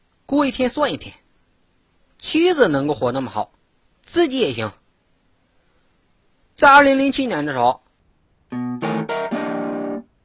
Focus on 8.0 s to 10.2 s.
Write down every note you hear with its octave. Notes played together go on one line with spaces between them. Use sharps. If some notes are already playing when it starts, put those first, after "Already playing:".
B2
D#3 E3 A3 A#4 C#5 G#5
A#4 D#5 E5 A#5
G3 A#3 D4 D#5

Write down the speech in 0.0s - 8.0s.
过一天算一天，妻子能够活那么好，自己也行。在二零零七年的时候，